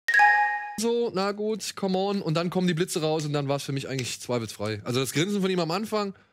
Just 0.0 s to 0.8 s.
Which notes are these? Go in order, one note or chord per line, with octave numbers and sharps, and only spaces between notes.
A#6
G#6
G#5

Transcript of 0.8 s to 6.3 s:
So, na gut, come on. Und dann kommen die Blitze raus und dann war es für mich eigentlich zweifelsfrei. Also das Grinsen von ihm am Anfang